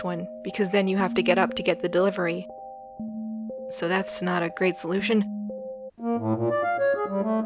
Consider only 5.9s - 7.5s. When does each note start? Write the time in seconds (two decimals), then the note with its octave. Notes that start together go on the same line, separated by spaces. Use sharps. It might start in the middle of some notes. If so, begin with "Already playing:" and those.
6.00 A#3
6.17 A2
6.34 A#2
6.50 D5
6.63 F5
6.79 C#5
6.95 G#4
7.07 G3
7.21 A3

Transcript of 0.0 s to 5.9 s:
one, because then you have to get up to get the delivery. So that's not a great solution.